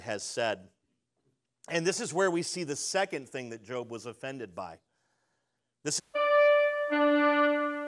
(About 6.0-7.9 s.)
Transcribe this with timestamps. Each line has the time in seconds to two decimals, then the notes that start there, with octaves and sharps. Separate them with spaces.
6.15 D5
6.90 D4